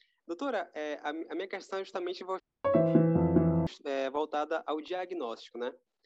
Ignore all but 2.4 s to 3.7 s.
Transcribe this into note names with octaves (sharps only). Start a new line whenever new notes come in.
C#5
E3 C5 E5
E3
F2
E3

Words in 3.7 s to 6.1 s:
é, voltada ao diagnóstico, né?